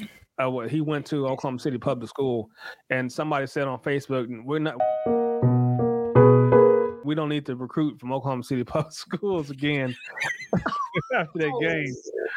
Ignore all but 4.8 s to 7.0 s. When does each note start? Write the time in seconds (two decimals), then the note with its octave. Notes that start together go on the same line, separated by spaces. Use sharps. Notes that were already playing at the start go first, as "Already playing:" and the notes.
Already playing: D#5 F#5
5.06 A#3
5.42 B2
5.79 A#3
6.15 B2 G#4 B4
6.52 A#3 G#4 B4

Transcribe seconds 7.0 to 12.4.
We don't need to recruit from Oklahoma City Public Schools again after that game."